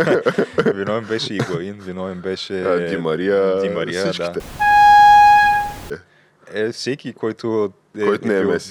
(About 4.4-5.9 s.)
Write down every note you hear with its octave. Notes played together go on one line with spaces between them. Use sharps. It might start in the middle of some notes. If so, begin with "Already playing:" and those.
G#5